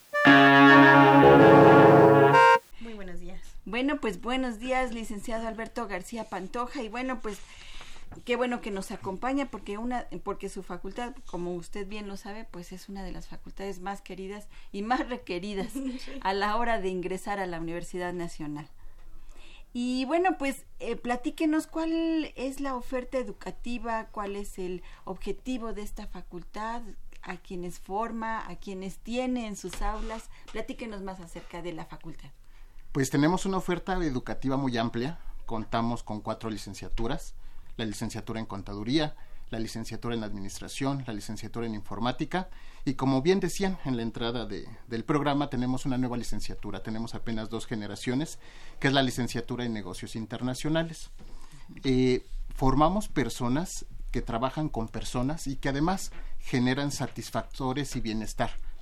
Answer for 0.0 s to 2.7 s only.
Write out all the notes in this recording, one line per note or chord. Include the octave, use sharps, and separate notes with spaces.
D5
C#3
D#4
C#2 D#3
A2 D#3 F3
A#4 C5 A#5